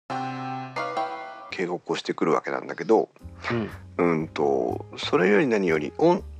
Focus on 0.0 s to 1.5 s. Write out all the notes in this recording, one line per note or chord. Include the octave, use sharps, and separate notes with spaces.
C3 C4 D4 F#4 G5
D#4 B4 C#5 F5 D6 C7
E4 C#5 G5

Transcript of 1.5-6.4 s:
警告をしてくるわけなんだけど、うん。うんとそれより何より音